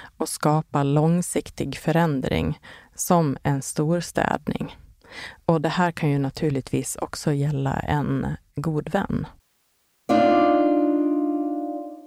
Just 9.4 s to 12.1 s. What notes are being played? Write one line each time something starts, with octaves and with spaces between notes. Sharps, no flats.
D4 D#4 F4 D5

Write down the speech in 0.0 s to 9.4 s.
och skapa långsiktig förändring, som en storstädning. Och det här kan ju naturligtvis också gälla en god vän.